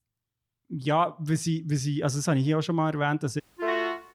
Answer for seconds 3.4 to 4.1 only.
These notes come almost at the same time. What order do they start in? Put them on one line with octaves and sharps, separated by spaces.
F4 A3 F#4